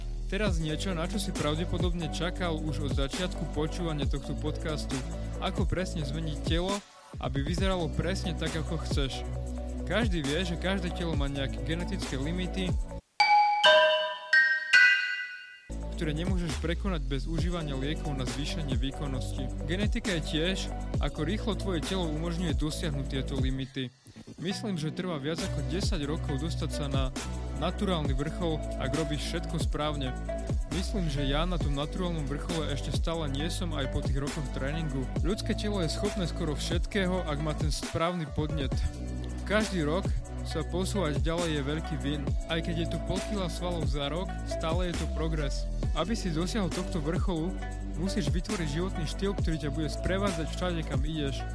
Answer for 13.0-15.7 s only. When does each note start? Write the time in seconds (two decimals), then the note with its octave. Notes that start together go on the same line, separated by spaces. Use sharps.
13.20 G#5
13.64 D#5 B5 G6 F#7 G7
14.33 G6 A#6
14.73 F#6 G6 B6 D#7 F7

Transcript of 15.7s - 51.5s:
ktoré nemôžeš prekonať bez užívania liekov na zvýšenie výkonnosti. Genetika je tiež, ako rýchlo tvoje telo umožňuje dosiahnuť tieto limity. Myslím, že trvá viac ako 10 rokov dostať sa na naturálny vrchol, ak robíš všetko správne. Myslím, že ja na tom naturálnom vrchole ešte stále nie som aj po tých rokoch tréningu. Ľudské telo je schopné skoro všetkého, ak má ten správny podnet. Každý rok sa posúvať ďalej je veľký win. Aj keď je tu pol kila svalov za rok, stále je to progres. Aby si dosiahol tohto vrcholu, musíš vytvoriť životný štýl, ktorý ťa bude sprevádzať všade, kam ideš.